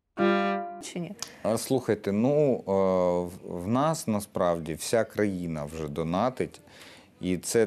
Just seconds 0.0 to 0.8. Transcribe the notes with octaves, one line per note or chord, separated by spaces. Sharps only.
G3 F4